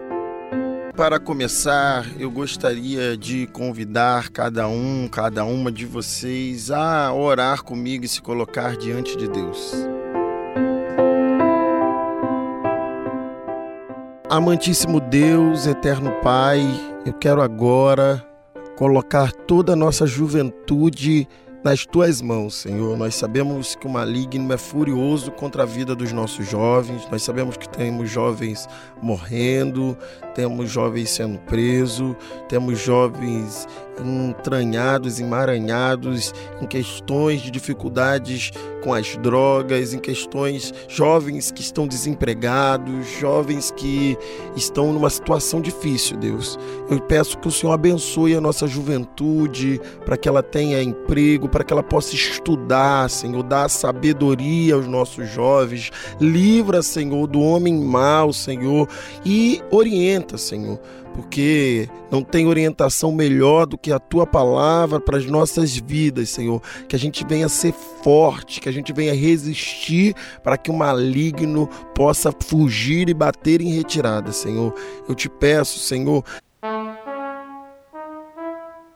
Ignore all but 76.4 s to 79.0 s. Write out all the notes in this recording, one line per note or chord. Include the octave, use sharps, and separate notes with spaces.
A3
C#4
D#4
E4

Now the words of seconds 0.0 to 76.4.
Para começar, eu gostaria de convidar cada um, cada uma de vocês a orar comigo e se colocar diante de Deus. Amantíssimo Deus, eterno Pai, eu quero agora colocar toda a nossa juventude nas tuas mãos, Senhor. Nós sabemos que o maligno é furioso contra a vida dos nossos jovens, nós sabemos que temos jovens morrendo, temos jovens sendo presos, temos jovens entranhados, emaranhados em questões de dificuldades com as drogas, em questões jovens que estão desempregados, jovens que estão numa situação difícil, Deus. Eu peço que o Senhor abençoe a nossa juventude para que ela tenha emprego, para que ela possa estudar, Senhor, dá sabedoria aos nossos jovens, livra, Senhor, do homem mau, Senhor, e orienta, Senhor porque não tem orientação melhor do que a tua palavra para as nossas vidas, Senhor. Que a gente venha ser forte, que a gente venha resistir para que o maligno possa fugir e bater em retirada, Senhor. Eu te peço, Senhor,